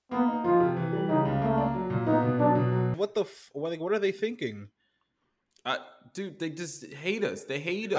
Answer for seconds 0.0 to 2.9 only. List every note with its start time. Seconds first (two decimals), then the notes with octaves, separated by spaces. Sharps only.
0.11 A#3 B3
0.28 D#4
0.44 F3 F4
0.60 C3
0.77 E3
0.93 G3
1.09 C#3 D#4
1.25 C#2
1.42 A3 A#3
1.58 D4
1.74 F#3
1.90 A#2
2.07 B3 D#4
2.23 B2
2.39 F#3 D4
2.55 B2
2.72 F#3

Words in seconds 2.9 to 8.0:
What the? F- what, like, what are they thinking? Uh, dude, they just hate us. They hate us.